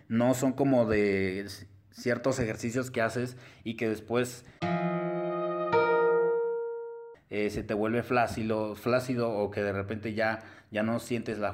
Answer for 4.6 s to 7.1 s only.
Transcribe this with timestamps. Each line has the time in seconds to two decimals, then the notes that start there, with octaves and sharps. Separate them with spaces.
4.62 E3 F3 D#5
5.72 A#4